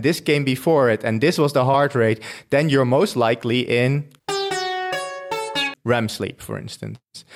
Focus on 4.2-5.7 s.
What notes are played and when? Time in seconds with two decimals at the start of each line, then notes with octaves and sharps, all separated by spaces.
4.29 G4
4.51 F#4
4.92 C#5
5.31 A4
5.55 C#4